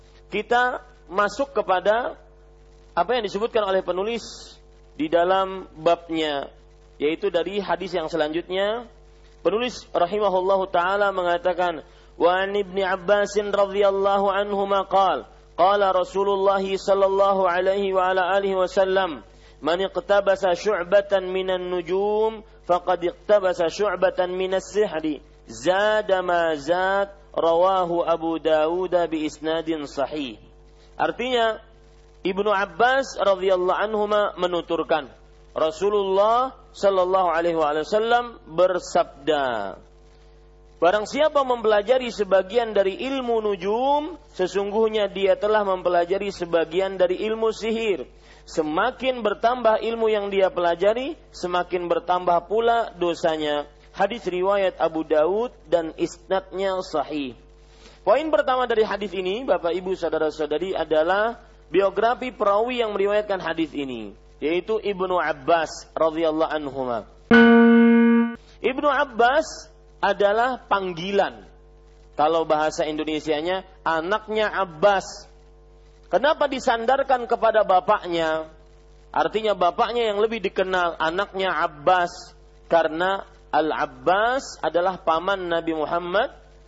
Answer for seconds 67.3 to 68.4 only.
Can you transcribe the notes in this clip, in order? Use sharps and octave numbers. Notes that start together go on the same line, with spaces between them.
A#3 F#6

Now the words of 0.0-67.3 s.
kita masuk kepada apa yang disebutkan oleh penulis di dalam babnya yaitu dari hadis yang selanjutnya penulis rahimahullahu taala mengatakan wa an ibni Abbas radhiyallahu anhuma qala qala Rasulullah sallallahu alaihi wa ala alihi wasallam man iqtabasa syu'batan minan nujum faqad iqtabasa syu'batan minas sihri zada ma zad rawahu Abu Dawud bi isnadin sahih artinya Ibnu Abbas radhiyallahu anhu menuturkan Rasulullah sallallahu alaihi wasallam bersabda Barang siapa mempelajari sebagian dari ilmu nujum, sesungguhnya dia telah mempelajari sebagian dari ilmu sihir. Semakin bertambah ilmu yang dia pelajari, semakin bertambah pula dosanya. Hadis riwayat Abu Daud dan isnadnya sahih. Poin pertama dari hadis ini, Bapak Ibu saudara-saudari adalah biografi perawi yang meriwayatkan hadis ini yaitu Ibnu Abbas radhiyallahu anhu.